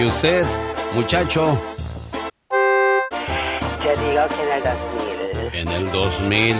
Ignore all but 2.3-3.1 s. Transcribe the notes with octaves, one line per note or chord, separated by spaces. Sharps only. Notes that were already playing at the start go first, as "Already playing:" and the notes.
G4 C5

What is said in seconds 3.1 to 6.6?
Yo digo que en el 2000. En el 2000.